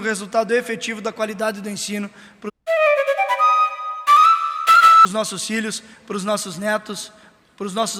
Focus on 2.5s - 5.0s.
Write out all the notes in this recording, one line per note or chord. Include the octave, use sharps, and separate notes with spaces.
E5
D#5
D5
C#5
C#5
G5
B5
D#6
D6
D#6
E6
E6
F6
E6